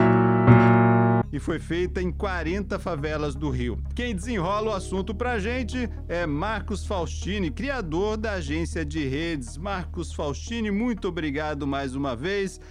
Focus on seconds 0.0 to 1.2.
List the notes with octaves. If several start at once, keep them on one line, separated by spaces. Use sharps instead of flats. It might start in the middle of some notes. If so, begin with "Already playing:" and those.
Already playing: A#2 F#3 E4 E5
A#2 F#3